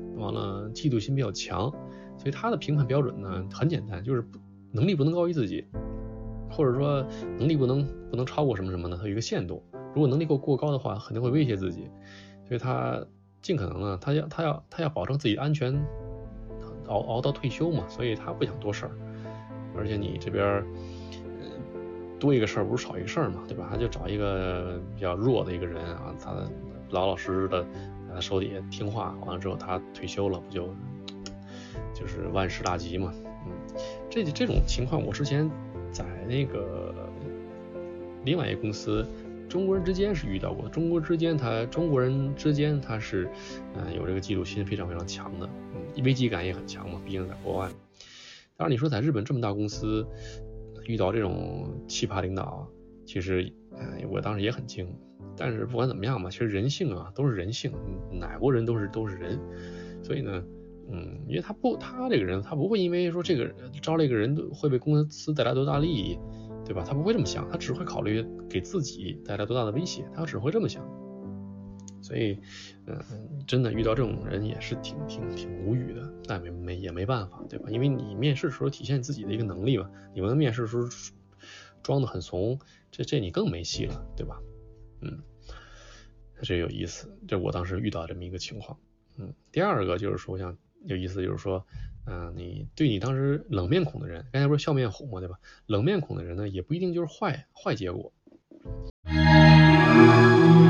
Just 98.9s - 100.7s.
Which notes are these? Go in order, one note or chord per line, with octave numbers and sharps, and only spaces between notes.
D#2 D#4 G#5 A#5 C7
A#2 E4 F#4 G#5 D6 G#6
E3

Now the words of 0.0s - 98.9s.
完了嫉妒心比较强，所以他的评判标准呢很简单，就是能力不能高于自己，或者说能力不能不能超过什么什么的，他有一个限度。如果能力够过高的话，肯定会威胁自己，所以他尽可能呢，他要他要他要保证自己安全，熬熬到退休嘛，所以他不想多事儿。而且你这边多一个事儿不如少一个事儿嘛，对吧？他就找一个比较弱的一个人啊，他。老老实实的在他手底下听话，完了之后他退休了，不就就是万事大吉嘛？嗯，这这种情况我之前在那个另外一个公司，中国人之间是遇到过。中国之间他中国人之间他是嗯有这个嫉妒心非常非常强的，危机感也很强嘛，毕竟在国外。当然你说在日本这么大公司遇到这种奇葩领导，其实嗯我当时也很惊。但是不管怎么样嘛，其实人性啊都是人性，哪国人都是都是人，所以呢，嗯，因为他不他这个人他不会因为说这个招了一个人会被公司带来多大利益，对吧？他不会这么想，他只会考虑给自己带来多大的威胁，他只会这么想。所以，嗯，真的遇到这种人也是挺挺挺无语的，但没没也没办法，对吧？因为你面试的时候体现自己的一个能力嘛，你们面试的时候装的很怂，这这你更没戏了，对吧？嗯，这有意思，这我当时遇到这么一个情况。嗯，第二个就是说，我想有意思，就是说，嗯，你对你当时冷面孔的人，刚才不是笑面虎嘛，对吧？冷面孔的人呢，也不一定就是坏坏结果。